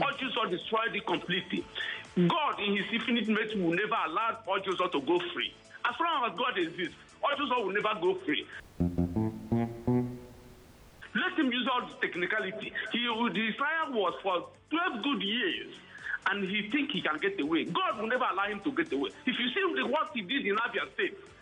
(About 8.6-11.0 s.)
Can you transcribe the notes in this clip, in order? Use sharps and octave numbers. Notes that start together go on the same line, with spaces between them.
F2
F2
A2
A#2
B2